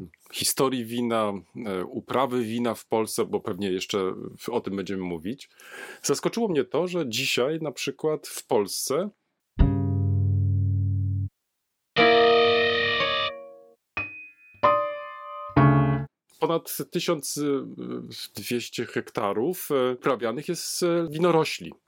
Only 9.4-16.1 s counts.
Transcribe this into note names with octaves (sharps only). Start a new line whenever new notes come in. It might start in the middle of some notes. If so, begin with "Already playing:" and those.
G2 C#3
A#3 E4 D5 D#5
C#5
D#7
D5 C6 D#6
D2 C#3 D4 C#6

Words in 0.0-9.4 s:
historii wina, e, uprawy wina w Polsce, bo pewnie jeszcze o tym będziemy mówić, zaskoczyło mnie to, że dzisiaj na przykład w Polsce